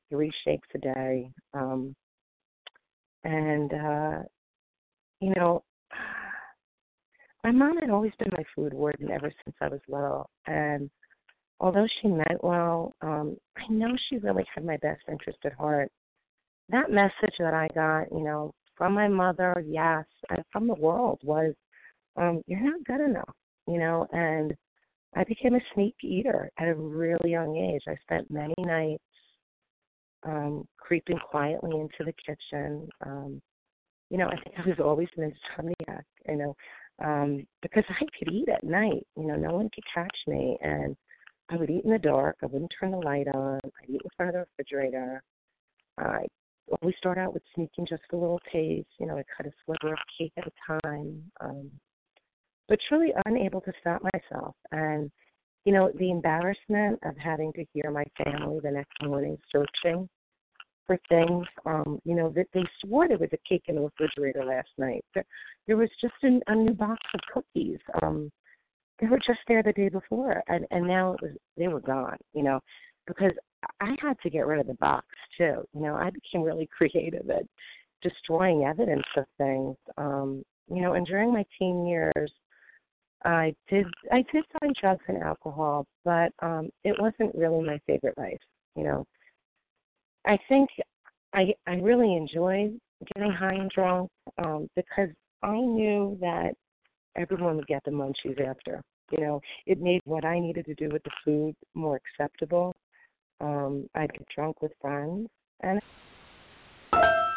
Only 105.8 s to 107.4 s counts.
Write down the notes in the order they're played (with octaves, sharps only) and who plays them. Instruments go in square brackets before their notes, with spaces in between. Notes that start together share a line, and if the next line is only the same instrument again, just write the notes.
[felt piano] E6
F5
E5
G6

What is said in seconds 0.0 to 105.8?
three shakes a day. Um, and, uh, you know, my mom had always been my food warden ever since I was little. And although she meant well, um, I know she really had my best interest at heart. That message that I got, you know, from my mother, yes, and from the world was, um, you're not good enough, you know, and I became a sneak eater at a really young age. I spent many nights um, creeping quietly into the kitchen. Um, you know, I think I was always an insomniac, you know, um, because I could eat at night. You know, no one could catch me. And I would eat in the dark. I wouldn't turn the light on. I'd eat in front of the refrigerator. I always start out with sneaking just a little taste. You know, I cut a sliver of cake at a time. Um, but truly unable to stop myself. And, you know, the embarrassment of having to hear my family the next morning searching for things, um, you know, that they swore there was a cake in the refrigerator last night. There, was just an, a new box of cookies. Um, they were just there the day before, and and now it was they were gone. You know, because I had to get rid of the box too. You know, I became really creative at destroying evidence of things. Um, you know, and during my teen years, I did I did find drugs and alcohol, but um it wasn't really my favorite life, you know. I think I I really enjoyed getting high and drunk um because I knew that everyone would get the munchies after. You know, it made what I needed to do with the food more acceptable. Um I'd get drunk with friends and